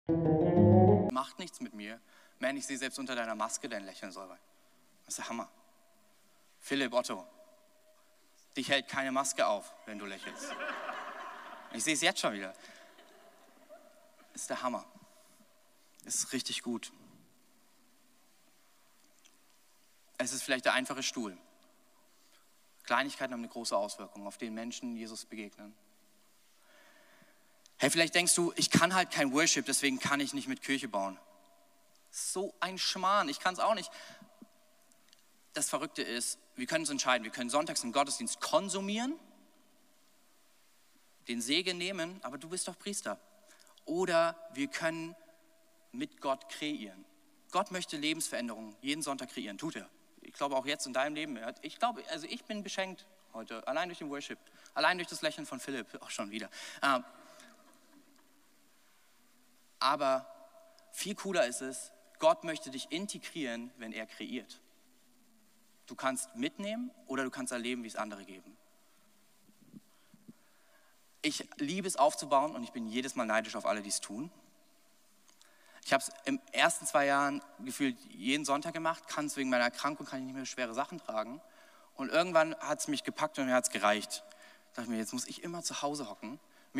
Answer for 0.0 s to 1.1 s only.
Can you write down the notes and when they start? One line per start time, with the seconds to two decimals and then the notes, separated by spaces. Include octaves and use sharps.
0.09 E3
0.25 D#3
0.41 F3
0.56 G#2 F3
0.72 F#3
0.88 G#3